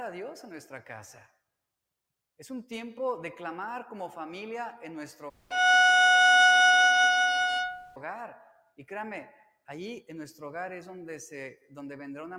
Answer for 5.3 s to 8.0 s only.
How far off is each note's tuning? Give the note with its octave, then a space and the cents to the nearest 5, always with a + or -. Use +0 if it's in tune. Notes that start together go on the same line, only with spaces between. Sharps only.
F#5 -20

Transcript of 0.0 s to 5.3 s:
a Dios en nuestra casa. Es un tiempo de clamar como familia en nuestro